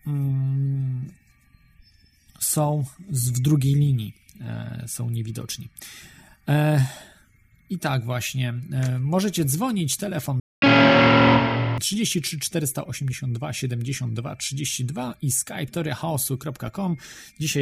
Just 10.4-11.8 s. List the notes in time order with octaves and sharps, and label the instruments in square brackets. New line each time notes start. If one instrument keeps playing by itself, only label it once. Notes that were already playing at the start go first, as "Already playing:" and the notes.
[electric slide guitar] A#2 C#4